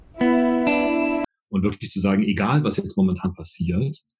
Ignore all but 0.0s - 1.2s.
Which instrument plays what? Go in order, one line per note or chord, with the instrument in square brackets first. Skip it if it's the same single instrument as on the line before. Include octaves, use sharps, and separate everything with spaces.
[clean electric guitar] B3 [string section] E4
[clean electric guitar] D4 [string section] E4